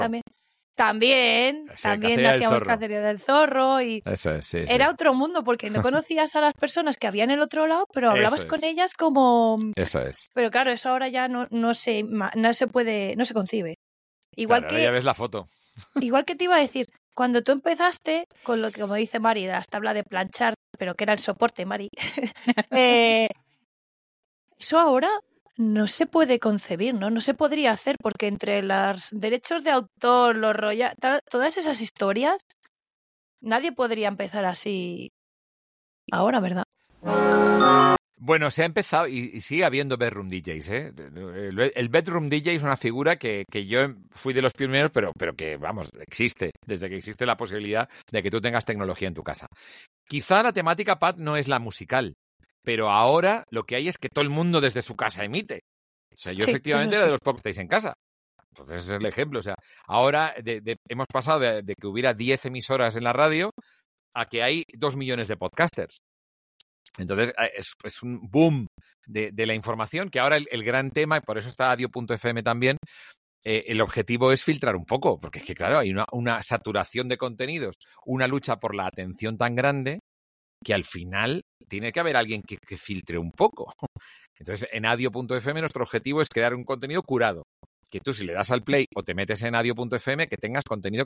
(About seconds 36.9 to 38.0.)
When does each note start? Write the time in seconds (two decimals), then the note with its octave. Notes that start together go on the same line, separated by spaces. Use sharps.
37.04 G#2 F3 G#3 C#4
37.32 F#6
37.47 F6
37.60 C#3 F#3 C4 F#4 D#6
37.69 C#6
37.79 C6